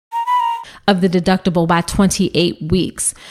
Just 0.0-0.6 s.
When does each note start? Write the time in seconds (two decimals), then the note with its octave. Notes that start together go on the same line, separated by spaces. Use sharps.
0.13 A#5
0.26 B5
0.40 A#5